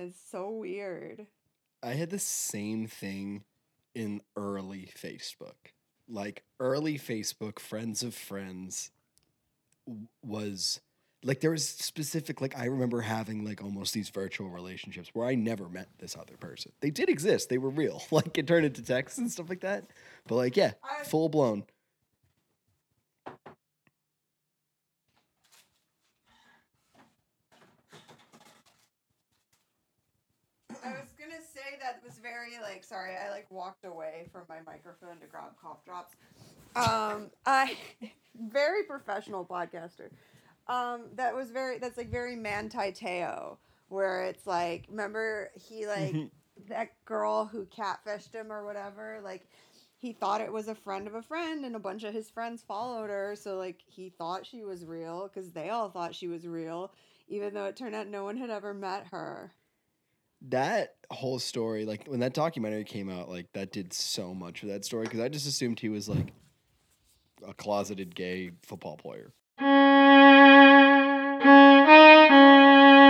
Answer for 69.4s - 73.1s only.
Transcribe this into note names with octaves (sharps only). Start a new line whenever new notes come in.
C#4
C#4
D#4
C#4